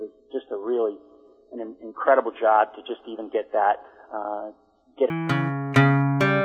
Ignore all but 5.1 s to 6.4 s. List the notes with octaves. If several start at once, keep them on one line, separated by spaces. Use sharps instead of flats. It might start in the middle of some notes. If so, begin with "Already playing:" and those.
Already playing: E3
C#3
C#3
G3